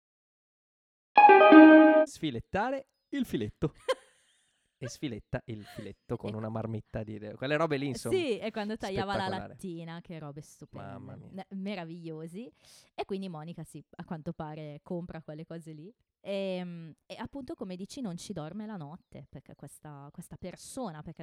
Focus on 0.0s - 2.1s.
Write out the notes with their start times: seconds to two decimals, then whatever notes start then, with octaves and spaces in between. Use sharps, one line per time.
1.18 G#5
1.29 G4
1.41 D#5
1.52 D#4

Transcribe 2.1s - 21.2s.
sfilettare il filetto. E sfiletta il filetto con una marmitta di... Quelle robe lì, insomma. Sì, e quando tagliava la lattina, che robe stupende, Mamma mia. Meravigliosi. E quindi Monica, sì, a quanto pare compra quelle cose lì. E, e appunto, come dici, non ci dorme la notte, perché questa, questa persona, perché